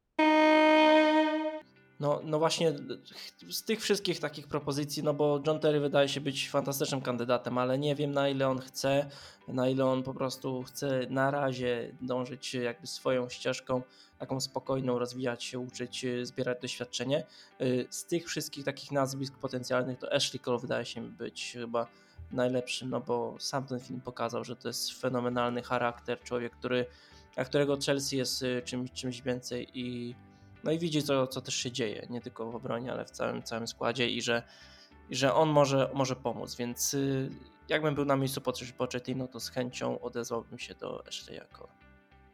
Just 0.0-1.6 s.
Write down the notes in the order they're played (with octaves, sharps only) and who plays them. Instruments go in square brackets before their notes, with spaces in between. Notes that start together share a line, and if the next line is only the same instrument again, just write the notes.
[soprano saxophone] D#4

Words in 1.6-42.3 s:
No, no właśnie z tych wszystkich takich propozycji, no bo John Terry wydaje się być fantastycznym kandydatem, ale nie wiem na ile on chce, na ile on po prostu chce na razie dążyć jakby swoją ścieżką, taką spokojną, rozwijać się, uczyć, zbierać doświadczenie. Y, z tych wszystkich takich nazwisk potencjalnych to Ashley Cole wydaje się być chyba najlepszym, no bo sam ten film pokazał, że to jest fenomenalny charakter, człowiek, który, a którego Chelsea jest y, czymś, czymś więcej i no i widzi, co, co też się dzieje, nie tylko w obronie, ale w całym, całym składzie i że, i że on może, może pomóc, więc y, jakbym był na miejscu Pochettino, to z chęcią odezwałbym się do Ashley jako